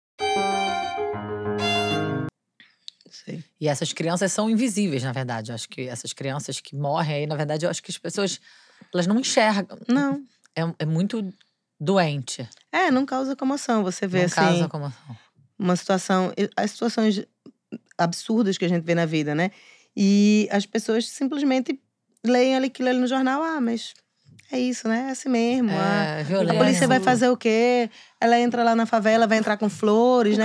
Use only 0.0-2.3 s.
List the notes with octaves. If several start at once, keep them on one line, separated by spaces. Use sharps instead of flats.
G#4 G5
G3
F4
F4
F4
G#4
G#2
G#3
G#2
G#2 F5
G#2
D#3
C3